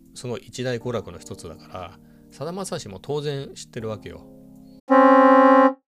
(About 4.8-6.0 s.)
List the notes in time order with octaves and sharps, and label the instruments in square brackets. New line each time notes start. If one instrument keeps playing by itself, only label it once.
[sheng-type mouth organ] C4 C#4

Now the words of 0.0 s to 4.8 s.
すごい一大娯楽の一つだからさだまさしも当然知ってるわけよ。